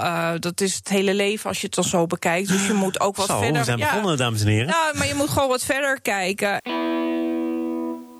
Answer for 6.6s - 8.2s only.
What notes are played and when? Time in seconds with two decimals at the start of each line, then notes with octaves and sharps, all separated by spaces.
6.66 B3 E4